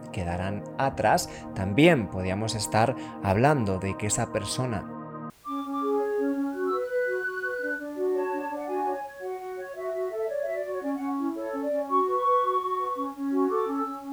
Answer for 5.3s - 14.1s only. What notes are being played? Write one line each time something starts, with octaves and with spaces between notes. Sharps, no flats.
C#4 D6
C#4
D6
G#4
C#5
C#4
C#4
F#4 F#6
B4 E6
F#6
B4
F#4
F#4
B4
D4
D4
F#4
C#5 A5
D4
D4
F#5
F#4 G#5
C#5
C#5
F#4 F#5
F#4
C#5
F#4 E5
F#4
A4
E5
C#5 D5
F#4 E5
D5
F#4
C#5
C#4 D5
C#4 F#5
E4
A4 C#5
C#4
D5
C#4
F#4 C#6
B4
B4
F#4
F#4
B4
C#4
C#4
F#4
A4 D6
C#4
E6
C#4